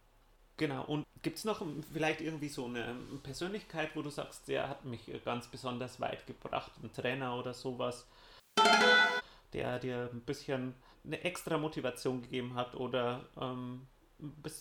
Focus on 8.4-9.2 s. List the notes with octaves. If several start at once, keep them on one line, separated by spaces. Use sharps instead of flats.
A4
F5
G#5
B4